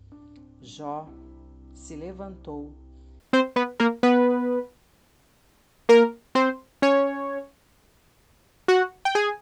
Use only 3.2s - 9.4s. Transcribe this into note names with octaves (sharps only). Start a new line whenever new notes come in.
C4 C5
B3 B4
A#3 A#4
B3 B4
A#3 A#4
C4 C5
C#4 C#5
F#4 F#5
G5
G#4 G#5